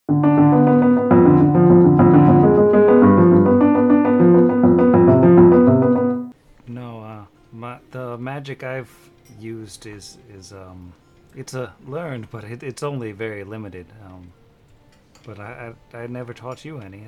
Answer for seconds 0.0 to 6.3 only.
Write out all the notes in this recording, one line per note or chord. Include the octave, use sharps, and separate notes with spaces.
D3
D4
D3
B3
B3
B3
B3
F2
D3
D3
F3
F2
D3
F2
D3
F2
G#3
G#3
G#3
B3
G2
F3
G2
B3
D4
B3
D4
B3
F3
B3
B3
F2
B3
F2
C3
F3
F2
B3
C3
B3
B3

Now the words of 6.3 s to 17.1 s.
no. Uh, the magic I've used is is um, it's a learned, but it, it's only very limited. Um, but I, I I never taught you any.